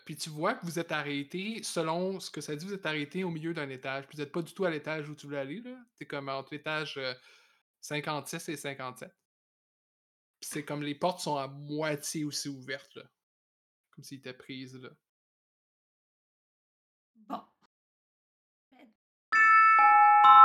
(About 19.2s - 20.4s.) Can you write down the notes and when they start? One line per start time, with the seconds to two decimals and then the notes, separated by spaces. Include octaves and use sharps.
19.32 E6 A6 C#7 E7
19.79 G#5
20.24 C6 E6